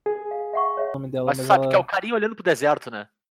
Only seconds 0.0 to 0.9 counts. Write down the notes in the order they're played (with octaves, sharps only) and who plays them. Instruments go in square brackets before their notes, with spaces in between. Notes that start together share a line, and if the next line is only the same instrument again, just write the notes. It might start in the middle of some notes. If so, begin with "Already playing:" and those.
[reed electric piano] G#4
[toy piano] F5
E5 F#5 C#6
C#5 E5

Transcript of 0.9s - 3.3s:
o nome dela, Mas mas, sabe ela... que é o carinho olhando pro deserto, né?